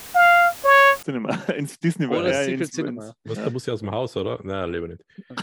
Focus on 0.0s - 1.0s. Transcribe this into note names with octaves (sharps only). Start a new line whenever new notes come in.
F5
C#5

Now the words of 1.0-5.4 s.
Cinema. ins Disney World. Oder ja, Secret ins, Cinema. Was, da muss ich aus dem Haus, oder? Nein, lieber nicht.